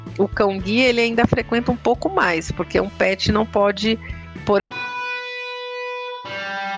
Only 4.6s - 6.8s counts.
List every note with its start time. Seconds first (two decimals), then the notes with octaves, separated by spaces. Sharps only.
4.72 B4
6.25 G3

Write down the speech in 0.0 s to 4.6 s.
o cão guia ele ainda frequenta um pouco mais, porque um pet não pode, por